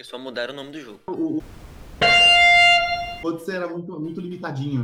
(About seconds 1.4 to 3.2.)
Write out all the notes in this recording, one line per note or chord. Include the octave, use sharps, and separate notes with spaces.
F5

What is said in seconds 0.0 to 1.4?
só mudaram o nome do jogo. O, o